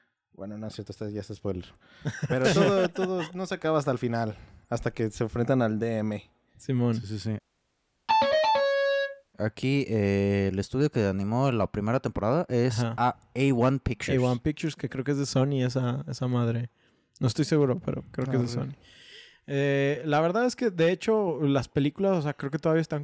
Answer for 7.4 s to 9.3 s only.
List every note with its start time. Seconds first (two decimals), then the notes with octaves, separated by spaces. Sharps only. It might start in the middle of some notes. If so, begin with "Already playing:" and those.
8.10 A5
8.22 C#5
8.33 D#5
8.44 A5
8.55 C#5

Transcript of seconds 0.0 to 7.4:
Bueno, no es cierto, este ya es spoiler. Pero todo, todo no se acaba hasta el final, hasta que se enfrentan al DM. Simón. Sí, sí, sí.